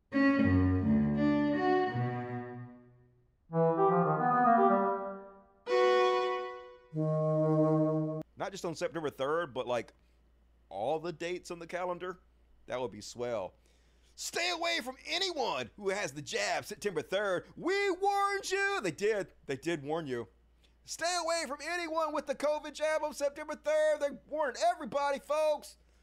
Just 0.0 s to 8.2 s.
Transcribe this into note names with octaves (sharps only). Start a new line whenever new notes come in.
C#4
F#2
D2
D4
F#4
B2
E3
G4
F3
D#3
B3
B3
A#3
G4
G3
F#4 B4
D#3